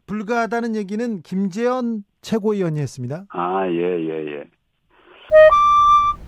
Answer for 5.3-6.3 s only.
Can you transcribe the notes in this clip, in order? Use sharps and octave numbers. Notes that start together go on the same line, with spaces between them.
D#5
D6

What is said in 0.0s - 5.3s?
불가하다는 얘기는 김재원 최고위원이 했습니다. 아, 예, 예, 예.